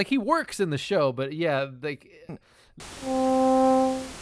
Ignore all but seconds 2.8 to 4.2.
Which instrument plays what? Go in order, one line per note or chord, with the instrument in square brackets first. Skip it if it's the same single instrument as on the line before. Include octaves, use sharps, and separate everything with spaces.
[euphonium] C4